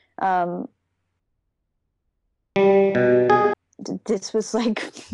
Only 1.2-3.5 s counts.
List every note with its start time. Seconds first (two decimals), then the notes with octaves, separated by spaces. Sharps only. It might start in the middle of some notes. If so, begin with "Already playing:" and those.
2.56 G3
2.95 B2
3.30 G#4